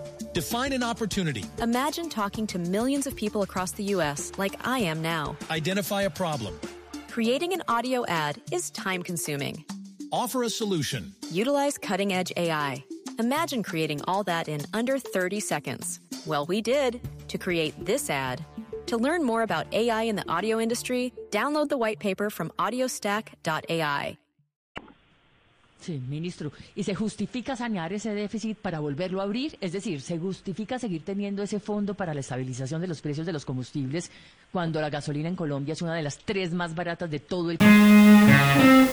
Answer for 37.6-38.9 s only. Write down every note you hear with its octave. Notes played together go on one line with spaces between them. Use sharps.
G#3
C#3
C4